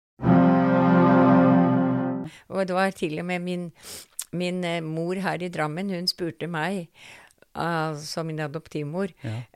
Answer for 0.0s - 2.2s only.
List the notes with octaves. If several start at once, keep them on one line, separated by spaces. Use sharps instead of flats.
C3 F3 G3